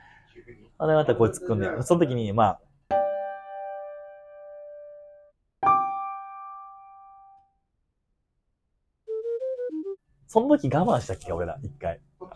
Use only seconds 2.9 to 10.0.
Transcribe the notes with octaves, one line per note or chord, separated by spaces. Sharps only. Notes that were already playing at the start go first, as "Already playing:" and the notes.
D5 G5
G5 D6
A4
A#4
C5
B4
D#4
G4